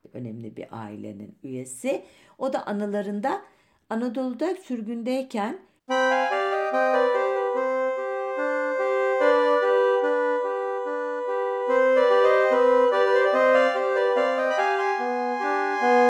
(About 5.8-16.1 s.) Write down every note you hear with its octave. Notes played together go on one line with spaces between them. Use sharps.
C4 G5 B5
F5 G#5
G4 D5 F5
D#5 G5
C4 D#5 G5
B4 D5
G4 C5
B4
C4 C5
G4
D4
G4
D4 B4 D5
G4 B4
D4 B4
G4
D4
G4
C4 C5
B4 D5
G4
C5 D#5
C4 B4
G4 B4 D5
B4
C5
D5
C4 C5 D#5
D5 F5
G4 C5
B4 D5
C4 D5 F5
D#5 G5
B5
G4 F5 G#5
G#5 C6
B3
D4 G4
B3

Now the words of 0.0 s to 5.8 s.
önemli bir ailenin üyesi. O da anılarında Anadolu'da sürgündeyken